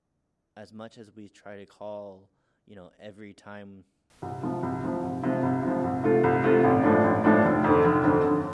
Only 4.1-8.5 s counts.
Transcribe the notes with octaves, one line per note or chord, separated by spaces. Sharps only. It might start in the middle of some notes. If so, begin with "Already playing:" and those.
C2
C3 F3
C2
C3 F3
C2
C3 F3
C2
C3 F3
C2
C3 A3 F4
C2
C3 A3 F4
A1
A2 F3 A3 D4
A1
A2 F3 A3 D4
F1
F2 D3
F1
F2 D3
G1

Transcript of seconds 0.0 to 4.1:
as much as we try to call, you know, every time